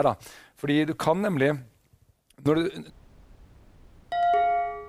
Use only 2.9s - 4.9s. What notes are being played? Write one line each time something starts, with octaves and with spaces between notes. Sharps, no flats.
F5
F5
G#4